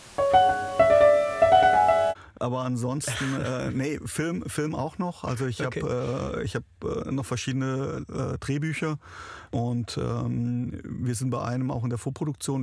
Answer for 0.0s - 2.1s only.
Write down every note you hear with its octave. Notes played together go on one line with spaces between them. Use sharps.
C#5
F#5
F#5
E5
D5
D5
E5
F#5
F#5
G#5
E5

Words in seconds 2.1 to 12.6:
Aber ansonsten, äh, nee, Film, Film auch noch. Also ich okay. habe äh, ich hab, äh, noch verschiedene äh, Drehbücher und ähm, wir sind bei einem auch in der Vorproduktion.